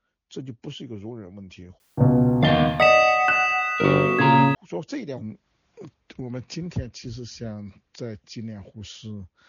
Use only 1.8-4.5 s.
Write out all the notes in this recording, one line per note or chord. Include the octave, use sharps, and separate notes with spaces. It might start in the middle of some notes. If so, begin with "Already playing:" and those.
C#2 B2
D#2 B3 D#5 F5 A6 G7
D5 D#5 F#5 D#6 B6 E7
F#6 E7
G1 F#4 A#4
A#2 C#3 F4 A#5 G#6